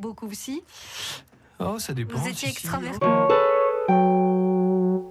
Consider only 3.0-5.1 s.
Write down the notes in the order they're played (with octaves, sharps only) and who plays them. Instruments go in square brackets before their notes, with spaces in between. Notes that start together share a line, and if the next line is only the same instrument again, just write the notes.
[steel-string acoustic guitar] D#3 F3 A#3 [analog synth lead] C#5
[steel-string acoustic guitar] G#4 A4 B4
[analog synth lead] F#3 [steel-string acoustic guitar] G5